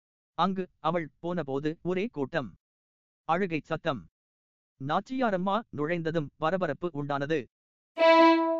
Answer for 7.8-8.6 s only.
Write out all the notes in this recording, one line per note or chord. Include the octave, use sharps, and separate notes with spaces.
E4